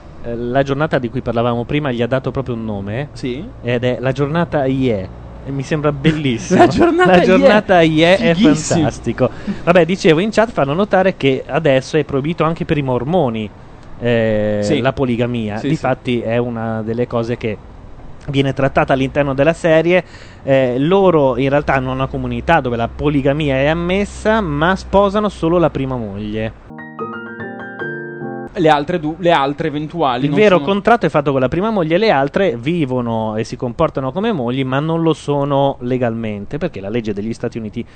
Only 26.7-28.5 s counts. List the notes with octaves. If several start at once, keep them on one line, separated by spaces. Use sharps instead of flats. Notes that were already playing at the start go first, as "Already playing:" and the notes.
Already playing: D#3 A#3
A#6
A2 F3 A#3 D#6
F6
G6
A#2 G3 C4 A6
G6
D3 F3 A#3 G6
C3 F3 A3 C4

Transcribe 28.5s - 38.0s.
Le altre, du- le altre eventuali. Il non vero sono- contratto è fatto con la prima moglie, le altre vivono e si comportano come mogli, ma non lo sono legalmente, perché la legge degli Stati Uniti